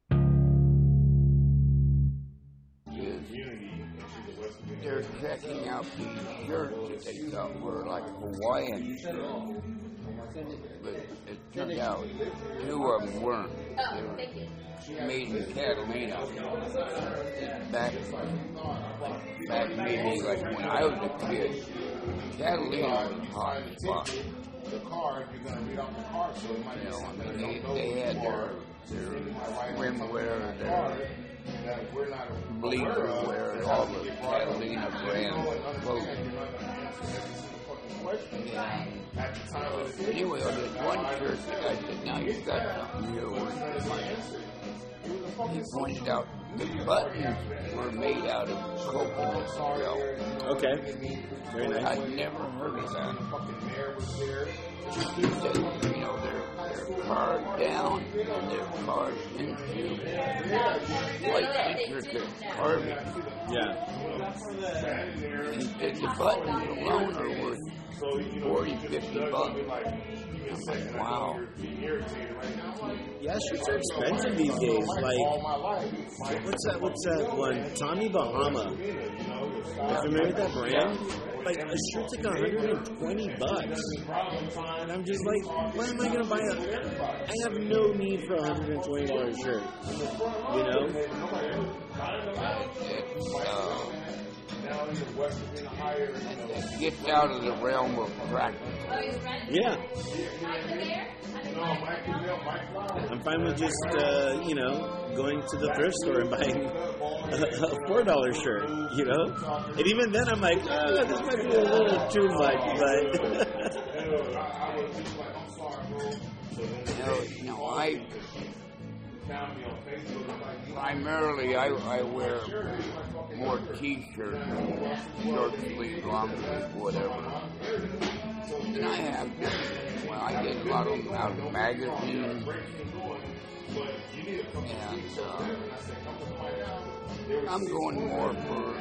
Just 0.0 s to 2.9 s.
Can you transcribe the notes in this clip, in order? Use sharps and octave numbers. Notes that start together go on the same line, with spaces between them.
C#2 F3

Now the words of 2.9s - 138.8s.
is community checking out these shirts that they thought were like Hawaiian shirts. But it turned out two of them weren't. They were made in Catalina. Back, back maybe like when I was a kid, Catalina was a hot spot. The card, you're gonna read off the card, so it might I mean, they, they had their, their swimwear, their that we're not aware of, wear, all the. Catalina brand clothing. Yeah. At the time of Anyway, there's one shirt that I said, now you've got something money. He pointed out the buttons were made out of coconut shell. Okay. Very nice. I'd never heard of that. fucking mayor was there. He said, you know, they're, they're carved down and they're carved into quite intricate carving. Yeah. He said the buttons alone are worth So, 40, 50 bucks. In, like, give me a second, I Wow. you're getting irritated right now. Yeah, shirts are expensive these days. all Like my life. What's that? What's that one? Tommy Bahama. you you're You familiar with that brand? Like a shirt's like 120 bucks. And I'm just like, why am I gonna buy a? I have no need for a 120 dollar shirt. You know? It's, now in the West higher, you know, it gets out of the realm of practice. Oh, he's right. Yeah. I mean, no, Mike Mel, Mike Flower. I'm fine with just uh, you know going to the thrift store and buying a, a four dollar shirt. You know, and even then I'm like, oh, this might be a little too much, but I, I was just like, I'm sorry, bro. So then No, no, I Primarily, I, I wear more t-shirts, short sleeve, long sleeve, whatever. And I have, well, I get a lot of them out of magazines, and uh, I'm going more for